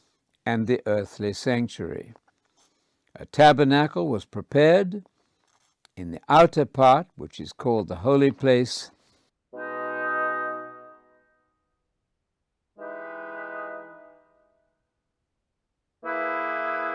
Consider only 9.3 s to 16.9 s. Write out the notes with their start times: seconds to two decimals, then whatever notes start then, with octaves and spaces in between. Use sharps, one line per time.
9.53 B2 G#3 D#4
12.78 E3 G#3 D#4 G4 B4
16.03 E3 A#3 E4 G#4 B4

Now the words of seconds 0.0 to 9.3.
and the earthly sanctuary. A tabernacle was prepared in the outer part, which is called the holy place,